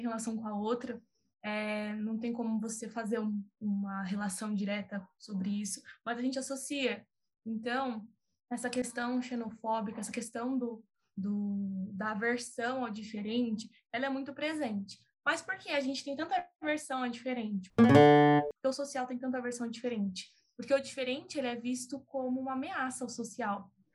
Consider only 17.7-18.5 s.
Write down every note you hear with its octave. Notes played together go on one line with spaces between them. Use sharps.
A#3
B3
C#3
D3